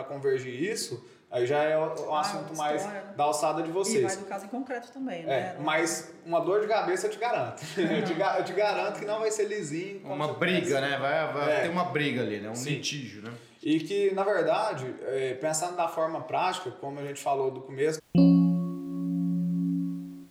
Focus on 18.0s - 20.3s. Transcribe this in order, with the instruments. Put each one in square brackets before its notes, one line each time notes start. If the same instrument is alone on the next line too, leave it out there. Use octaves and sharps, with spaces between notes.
[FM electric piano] F3 C#4